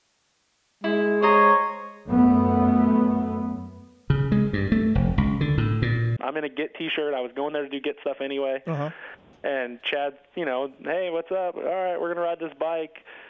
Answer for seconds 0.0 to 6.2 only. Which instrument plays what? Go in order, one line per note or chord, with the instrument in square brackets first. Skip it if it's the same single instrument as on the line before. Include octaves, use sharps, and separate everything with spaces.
[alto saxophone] G#3 [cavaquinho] E4
[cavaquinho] C5 D#5 A#5 [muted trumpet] C#5
[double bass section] F#2 A3 B3
[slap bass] C#3
G#3
G2
A3
F1
C#2
D3
A2
A#2